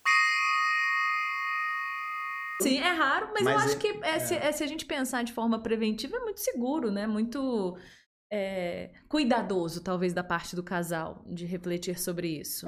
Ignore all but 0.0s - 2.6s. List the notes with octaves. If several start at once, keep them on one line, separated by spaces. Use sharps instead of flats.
C#6 D#6 A#6 C7 D7 D#7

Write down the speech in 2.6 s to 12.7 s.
assim. É raro, mas, eu mas acho é- que é, se, é. é, se a gente pensar de forma preventiva, é muito seguro, né? Muito é, cuidadoso, talvez, da parte do casal, de refletir sobre isso.